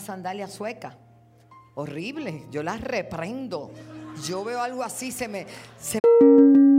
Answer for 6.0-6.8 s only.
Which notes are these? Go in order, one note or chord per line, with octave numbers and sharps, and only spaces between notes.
A#4
C#4
C#4
C#4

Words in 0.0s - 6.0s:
sandalia sueca. Horrible, yo las reprendo. Yo veo algo así, se me, se